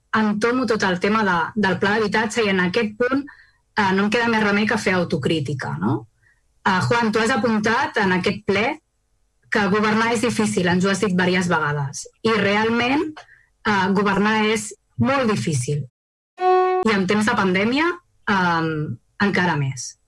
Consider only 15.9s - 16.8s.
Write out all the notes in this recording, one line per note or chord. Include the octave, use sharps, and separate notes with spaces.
F#4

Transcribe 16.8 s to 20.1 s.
I en temps de pandèmia eh, encara més.